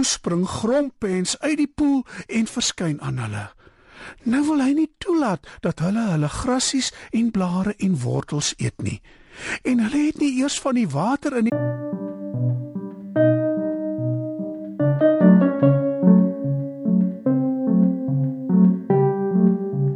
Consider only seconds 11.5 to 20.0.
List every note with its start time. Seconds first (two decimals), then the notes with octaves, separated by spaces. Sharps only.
11.52 B2 D4 D5
11.93 G3
12.34 B2
12.76 G3
13.16 B2 D#4 D#5
13.57 G3
13.98 B2
14.39 G3
14.80 C#3 D4 D5
15.01 D#4 D#5
15.21 F#3 A3 D4 D5
15.41 C#4 C#5
15.62 C#3 C#4 C#5
16.03 F#3 A3
16.44 C#3
16.85 F#3 A3
17.26 C#3 C4 C5
17.67 F#3 A3
18.08 C#3
18.49 F#3 A3
18.90 C#3 G3 G4
19.31 F#3 A3
19.72 C#3